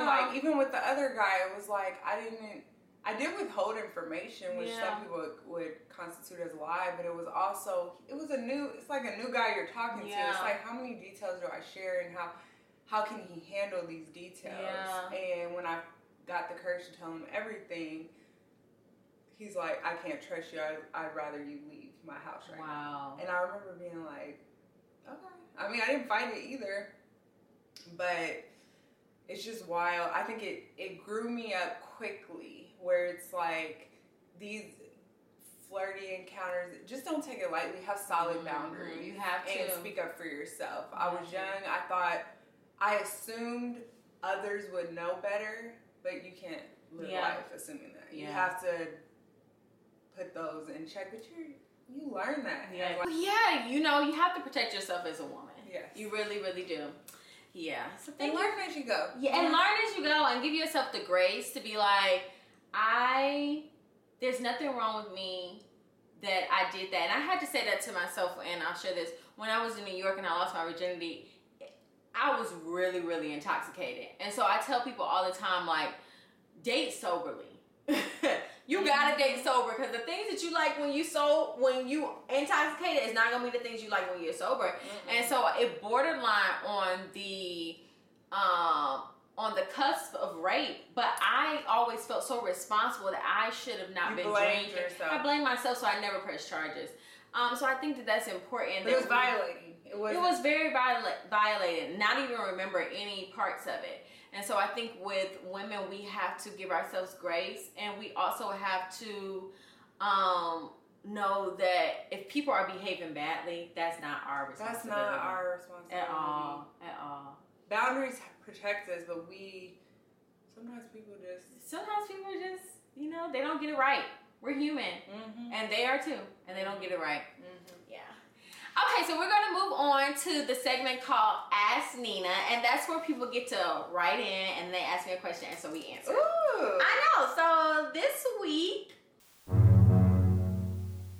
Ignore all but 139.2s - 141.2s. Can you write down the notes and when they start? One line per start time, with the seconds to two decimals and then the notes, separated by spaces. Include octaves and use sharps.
139.48 F#2 A2
139.86 F#2 A2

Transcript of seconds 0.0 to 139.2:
on? Like even with the other guy, it was like I didn't. I did withhold information, which Yeah. some people would, would constitute as a lie, but it was also it was a new. It's like a new guy you're talking to. It's like how many details do I share, and how how can he handle these details? Yeah. And when I got the courage to tell him everything, he's like, I can't trust you. I, I'd rather you leave my house right now. Wow. And I remember being like, okay. I mean, I didn't fight it either, but it's just wild. I think it it grew me up quickly, where it's like these flirty encounters. Just don't take it lightly. Have solid Mhm. boundaries. You have and to. speak up for yourself. I was young. I thought I assumed others would know better, but you can't live Yeah. life assuming that. You Yeah. have to put those in check. But you you learn that. Yeah. Well, yeah, you know, you have to protect yourself as a woman. Yes. You really, really do. Yeah. So and you. learn as you go. Yeah, and learn as you go and give yourself the grace to be like, I, there's nothing wrong with me that I did that. And I had to say that to myself, and I'll share this. When I was in New York and I lost my virginity, I was really, really intoxicated. And so I tell people all the time, like, date soberly. you gotta date sober because the things that you like when you so when you intoxicated is not gonna be the things you like when you're sober. And so it borderline on the um on the cusp of rape, but I always felt so responsible that I should have not You been drinking. yourself. I blame myself, so I never press charges. Um, so I think that that's important. It was violating. It was. it was very viola- violated. Not even remember any parts of it. And so I think with women, we have to give ourselves grace, and we also have to um, know that if people are behaving badly, that's not our responsibility. That's not our responsibility at all. At all. Boundaries protect us, but we sometimes people just. Sometimes people just, you know, they don't get it right. We're human, Mm-hmm. and they are too, and they don't get it right. Mm-hmm. Yeah. Okay, so we're gonna move on to the segment called Ask Nina, and that's where people get to write in and they ask me a question, and so we answer. Ooh. I know. So this week